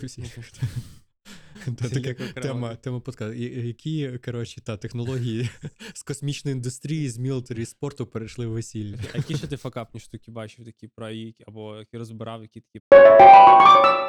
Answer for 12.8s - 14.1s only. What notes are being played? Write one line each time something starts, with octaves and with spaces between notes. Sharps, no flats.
C#5
E5
F#4 G5
B5
F#4 C#6
C#6
D6
C#5
E6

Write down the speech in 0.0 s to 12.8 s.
всі. Ну, Та така тема, тема подкасту. Які, коротше, та технології з космічної індустрії, з мілітарі спорту перейшли в весілля. А які ще ти факапні штуки бачив, такі про які, або які розбирав, які такі